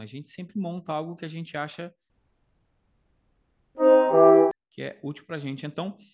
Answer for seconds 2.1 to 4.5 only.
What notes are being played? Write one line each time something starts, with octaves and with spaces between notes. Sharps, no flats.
C4 D#4
E3 G4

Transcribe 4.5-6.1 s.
que é útil para a gente. Então,